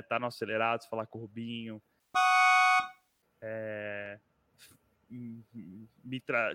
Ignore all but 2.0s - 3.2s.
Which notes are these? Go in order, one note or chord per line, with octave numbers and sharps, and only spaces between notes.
F#5 C#6 D#6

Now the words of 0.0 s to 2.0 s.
Tá no acelerados, falar com o Rubinho,